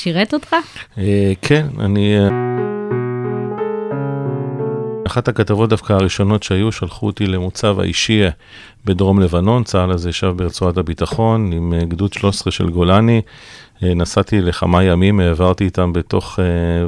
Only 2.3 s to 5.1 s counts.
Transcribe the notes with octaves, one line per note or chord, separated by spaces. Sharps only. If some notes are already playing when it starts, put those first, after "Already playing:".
Already playing: B2 F#4
G#3
B2
G#3
G#4
G#3 A4
C#3
B2
A3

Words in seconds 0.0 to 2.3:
שירת אותך? אה, כן, אני,